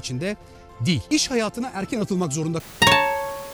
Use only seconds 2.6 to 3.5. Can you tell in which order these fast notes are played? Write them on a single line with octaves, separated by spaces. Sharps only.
A#5 C#5 A5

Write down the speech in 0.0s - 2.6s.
içinde değil. İş hayatına erken atılmak zorunda